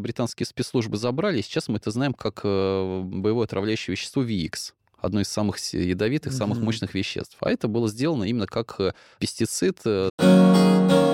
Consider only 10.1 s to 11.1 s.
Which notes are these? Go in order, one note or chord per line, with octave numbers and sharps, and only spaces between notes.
D#3 F#3 A#3 C#4
D#4 G#4
D#3 A#3 C#4